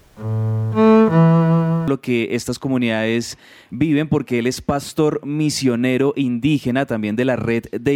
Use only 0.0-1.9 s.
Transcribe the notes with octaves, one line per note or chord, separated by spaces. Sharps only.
A2
A3
E3